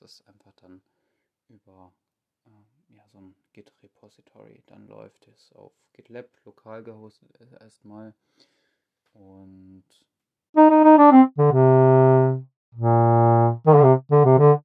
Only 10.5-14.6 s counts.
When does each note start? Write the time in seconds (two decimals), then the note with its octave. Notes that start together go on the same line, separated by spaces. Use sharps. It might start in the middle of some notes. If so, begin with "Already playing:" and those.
10.57 D#4
10.70 D#4
10.84 D#4
10.98 D4
11.11 C4
11.38 D3
11.52 C3
12.75 A#2
13.67 D#3
13.75 D3
13.84 C3
14.11 D3
14.25 C3
14.39 D3